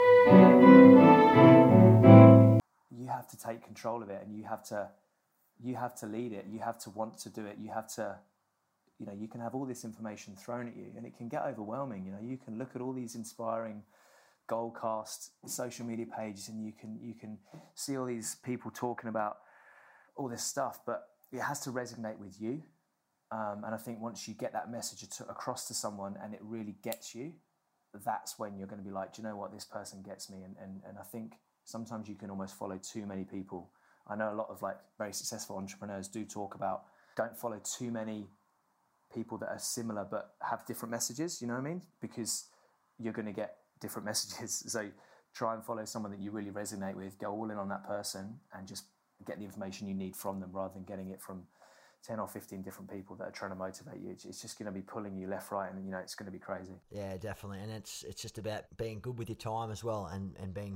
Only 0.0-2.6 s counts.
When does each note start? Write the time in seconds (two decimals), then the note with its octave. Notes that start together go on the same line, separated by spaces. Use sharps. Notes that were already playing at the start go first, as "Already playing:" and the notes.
Already playing: B4
0.26 C3 F#3 B3 D4
0.61 E3 G3 C4 B4
0.95 E3 B3 D4 A4
1.32 C3 E3 B3 E4
1.67 A2 F#3 A3
2.02 A2 E3 G3 C4 E4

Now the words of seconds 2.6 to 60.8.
you have to take control of it and you have to you have to lead it. You have to want to do it. You have to, you know, you can have all this information thrown at you, and it can get overwhelming. You know, you can look at all these inspiring Goalcast social media pages, and you can you can see all these people talking about all this stuff, but it has to resonate with you. Um, and I think once you get that message across to someone and it really gets you, that's when you're going to be like, do you know what, this person gets me. And, and, and I think sometimes you can almost follow too many people. I know a lot of like very successful entrepreneurs do talk about don't follow too many people that are similar but have different messages, you know what I mean? Because you're going to get different messages. So try and follow someone that you really resonate with, go all in on that person and just get the information you need from them rather than getting it from 10 or 15 different people that are trying to motivate you. It's just going to be pulling you left, right, and you know, it's going to be crazy. Yeah, definitely. And it's, it's just about being good with your time as well and, and being